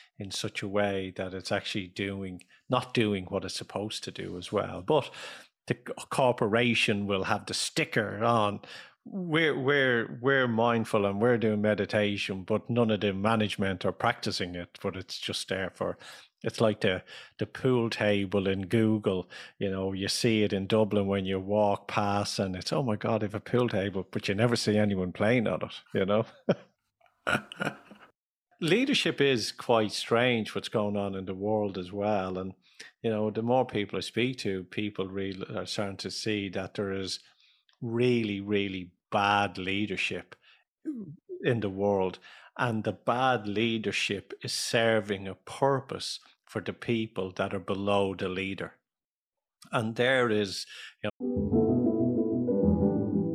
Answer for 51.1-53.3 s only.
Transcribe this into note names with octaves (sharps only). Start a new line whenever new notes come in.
B3 G4
D2
D3 A3 E4
B2
A3 E4
B2
A3 E4
B2
G3 D4 B4
E2
D3 G3 D4
A2
E3 G3